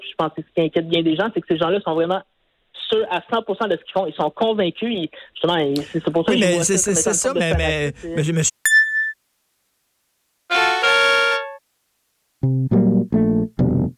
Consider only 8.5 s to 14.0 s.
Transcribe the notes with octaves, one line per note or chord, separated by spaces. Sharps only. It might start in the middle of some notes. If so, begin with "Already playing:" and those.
A6
F4 F#4 A4
A#4 C#5 A5
C3
A#2 F#3 G3 A#3
A#1 A3
F1 D2 B2 G3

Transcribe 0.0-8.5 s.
Je pense que ce qui inquiète bien des gens, c'est que ces gens-là sont vraiment sûrs à 100 de ce qu'ils font. Ils sont convaincus. justement, c'est pour ça oui, mais c'est ça, mais, mais, M.